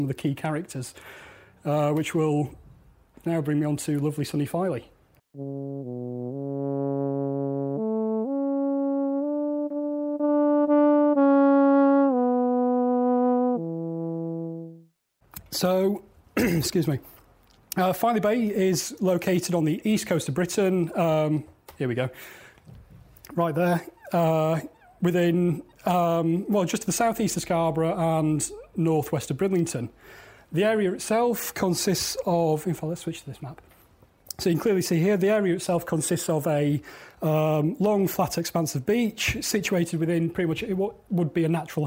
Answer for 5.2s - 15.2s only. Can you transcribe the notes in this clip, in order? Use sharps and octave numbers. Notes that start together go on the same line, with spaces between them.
C#3
B2
C#3
A3
C#4
D4
D4
D4
D4
C#4
B3
E3